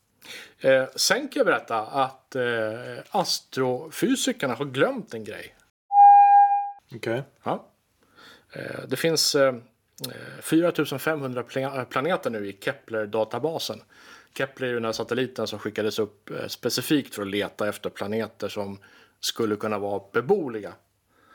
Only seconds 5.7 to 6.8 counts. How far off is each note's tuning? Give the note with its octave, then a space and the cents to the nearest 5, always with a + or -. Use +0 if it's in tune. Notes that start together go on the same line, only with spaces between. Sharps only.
G#5 -45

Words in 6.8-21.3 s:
Okay. Ja. Eh, det finns eh, 4500 eh, planeter nu i Kepler-databasen. Kepler är den här satelliten som skickades upp eh, specifikt för att leta efter planeter som skulle kunna vara beboeliga.